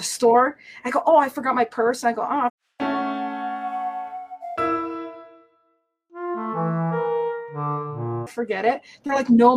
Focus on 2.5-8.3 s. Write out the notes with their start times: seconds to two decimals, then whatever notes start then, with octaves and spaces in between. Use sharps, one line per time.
2.80 A3 C#4 F#5
4.41 F5
4.57 E4 A#4 E6
6.12 F4
6.36 A3
6.55 E3
6.92 A#4
7.51 D3
7.90 A#2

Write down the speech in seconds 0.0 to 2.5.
store. I go, oh, I forgot my purse. I go, oh,